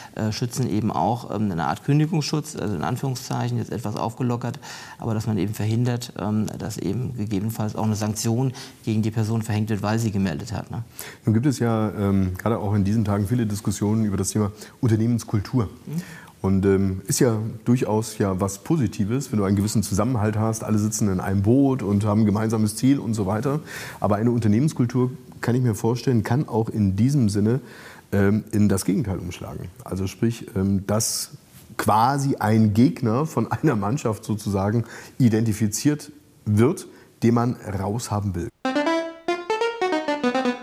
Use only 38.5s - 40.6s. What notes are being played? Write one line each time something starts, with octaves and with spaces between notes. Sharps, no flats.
C4
D4
E4
F4
A4
A#4
F#4
D#4
D4
B3
C4
B3